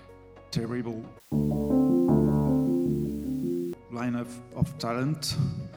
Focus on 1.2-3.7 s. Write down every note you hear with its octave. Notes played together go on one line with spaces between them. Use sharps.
D2
D3
C4
F3
D2
D3
C4
F3
D2
D3
C4
F3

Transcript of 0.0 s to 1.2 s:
terrible